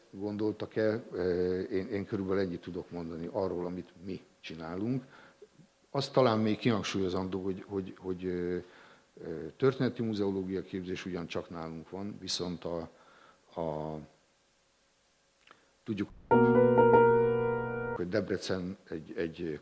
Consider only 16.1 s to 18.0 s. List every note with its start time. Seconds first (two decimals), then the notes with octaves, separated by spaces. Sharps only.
16.31 B2 A#3 A#4
16.55 B4
16.78 A#4
16.93 A#4